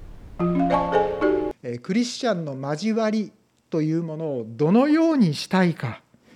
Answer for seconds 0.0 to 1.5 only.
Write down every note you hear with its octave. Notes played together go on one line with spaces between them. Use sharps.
F3 F4
C#4 F5
C5 D5 D#5 G#5 A5 C#6
G#4 A4 C5 D#5 G#5
D#4 F#4 G4 D5